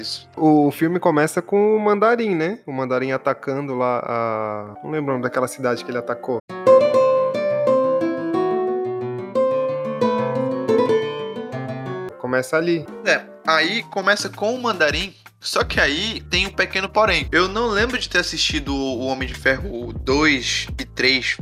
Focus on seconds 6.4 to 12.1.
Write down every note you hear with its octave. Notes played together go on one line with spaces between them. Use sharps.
F#3
B3 C5
D3 D5
C5
D3
G3
G3 D5
C3
C4 C5
E3
C4 E4
E3
E3 F#4
A3
B3
B2
B2
G3
C4 C5
D3
D3
A3
A3 B4
C3
C4
F#3
C4 A4
B4
D3 A4
D3
G3
B3
C3
C3
F#3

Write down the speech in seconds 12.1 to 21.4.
Começa ali. É, aí começa com o Mandarim só que aí tem um pequeno porém. Eu não lembro de ter assistido o Homem de Ferro 2 e 3.